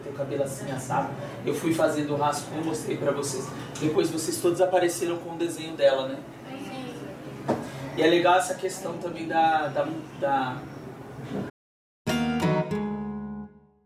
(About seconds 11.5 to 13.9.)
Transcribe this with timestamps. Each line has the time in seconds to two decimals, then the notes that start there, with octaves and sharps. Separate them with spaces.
12.07 D#2 A#3 B3 E4 F5
12.42 D3 D#3 F#3 D#4 F#4 B4
12.71 D2 G#3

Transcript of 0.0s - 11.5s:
ter o cabelo assim, assado. Eu fui fazendo o rascunho, mostrei pra vocês. Depois vocês todos apareceram com o desenho dela, né? E é legal essa questão também da, da, da